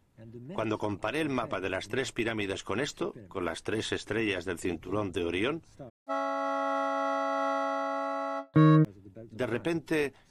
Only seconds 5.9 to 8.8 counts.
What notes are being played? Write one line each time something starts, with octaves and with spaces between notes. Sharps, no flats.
C#4 E5
D#3 C#5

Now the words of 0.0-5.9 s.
Cuando comparé el mapa de las tres pirámides con esto, con las tres estrellas del cinturón de Orión,